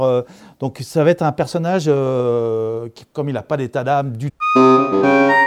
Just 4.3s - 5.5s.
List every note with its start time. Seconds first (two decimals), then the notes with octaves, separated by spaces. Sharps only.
4.41 D#6
4.55 C3
4.78 C#3
4.91 G2
5.03 C#3 G5
5.29 A#5